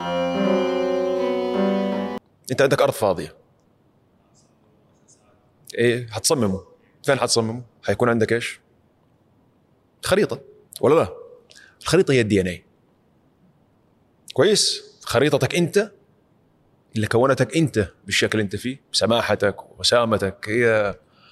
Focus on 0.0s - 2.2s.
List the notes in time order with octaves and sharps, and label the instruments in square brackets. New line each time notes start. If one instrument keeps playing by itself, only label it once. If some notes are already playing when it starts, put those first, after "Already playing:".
Already playing: [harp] F2 [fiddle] C4
[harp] G2
F#2
[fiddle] B3
[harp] G2
G#2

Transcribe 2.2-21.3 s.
أنت عندك أرض فاضية إيه حتصممه فين حتصممه؟ حيكون عندك إيش؟ خريطة ولا لا؟ الخريطة هي ال DNA كويس؟ خريطتك أنت اللي كونتك انت بالشكل اللي انت فيه بسماحتك ووسامتك هي